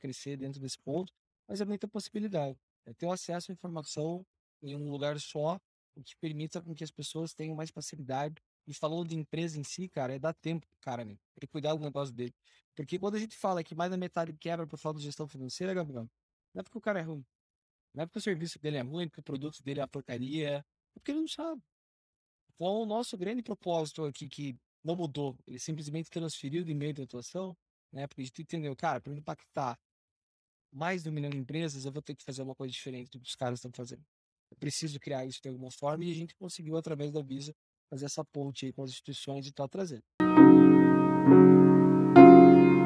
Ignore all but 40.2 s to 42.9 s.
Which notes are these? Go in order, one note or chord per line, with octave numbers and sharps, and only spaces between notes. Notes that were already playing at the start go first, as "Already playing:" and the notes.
Already playing: F#3 D#4
C#3 F#3 D#4
C#3
F#3
C#3 F#3 F4